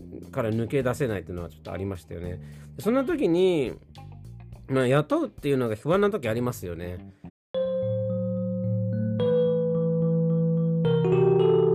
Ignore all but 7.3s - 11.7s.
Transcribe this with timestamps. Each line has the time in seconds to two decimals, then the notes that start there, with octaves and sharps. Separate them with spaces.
7.54 F#3 C5
7.82 A2
8.09 F#3
8.37 F#3
8.64 A2
8.93 A3
9.19 E3 B4
9.47 E3
9.75 E3
10.02 E3
10.30 E3
10.57 E3
10.84 C3 A#4
11.05 F#4
11.12 C3 G4
11.40 C3 A4